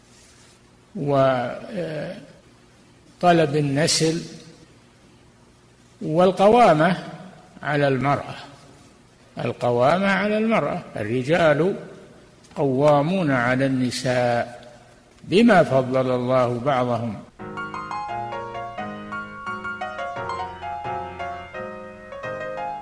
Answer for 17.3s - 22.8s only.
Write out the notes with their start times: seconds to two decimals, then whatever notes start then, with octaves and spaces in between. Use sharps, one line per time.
17.39 G#2 D#3 F#3
17.57 C#6 F6
17.74 C6 D#6
17.91 G#5 C6
18.09 A#2 G#3 F5 G#5
18.32 A#4 C#5
18.54 C#5 F5
18.78 G#2 D#3 G#3 D#5 F#5
19.12 C#6 F6
19.46 G#2 F#3 C#6 F6
19.64 C#6 F6
19.81 D#5 F#5
19.98 C#5 F5
20.16 F2 C3 F#3 A#4 C#5
20.29 C6
20.39 F#5 A#5
20.62 F5 G#5
20.84 F2 C3 F#3 F5 G#5
21.19 C#5 F5
21.53 G#2 F#3 C5 D#5
22.12 C#5
22.23 C3 D#3 G#3 C5 D#5
22.40 C5 D#5
22.57 F5 G#5